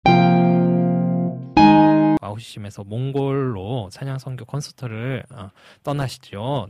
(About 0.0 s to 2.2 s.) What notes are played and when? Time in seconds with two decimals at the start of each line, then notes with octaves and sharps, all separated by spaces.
0.05 C3 F3 A#3 F4 G5
1.57 D#3 G#3 D#4 G#5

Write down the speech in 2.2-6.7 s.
와우시심에서 몽골로 찬양 선교 콘서트를 어, 떠나시죠.